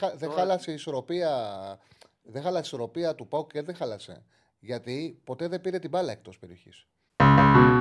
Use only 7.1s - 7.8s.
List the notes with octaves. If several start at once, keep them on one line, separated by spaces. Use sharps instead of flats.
C#2
C#2
B2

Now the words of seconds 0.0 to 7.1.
χα- δεν Φωτόρας- χάλασε η ισορροπία. Δεν χάλασε η ισορροπία του Πάουκ και δεν χάλασε. Γιατί ποτέ δεν πήρε την μπάλα εκτός περιοχής.